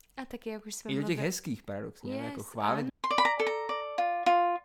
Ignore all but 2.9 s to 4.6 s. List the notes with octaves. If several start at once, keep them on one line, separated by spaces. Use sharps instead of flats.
C6
D5
B5
A#5
A4
A#5
D5
F4
F4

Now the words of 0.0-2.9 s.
A taky, jak už jsme I do těch mluvili- hezkých paradoxně, yes, Yes, jako chválit